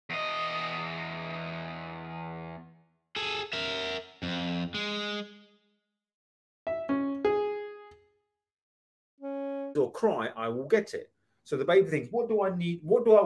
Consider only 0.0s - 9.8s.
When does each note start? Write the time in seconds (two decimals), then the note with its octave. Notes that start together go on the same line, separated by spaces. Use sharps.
0.10 E2 D#5
3.16 G#4 A4
3.53 A#4 E5
4.23 F2
4.74 G#3
6.67 E5
6.89 C#4
7.25 G#4
9.21 C#4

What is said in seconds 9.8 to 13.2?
or cry, I will get it. So, the baby thinks, What do I need? What do I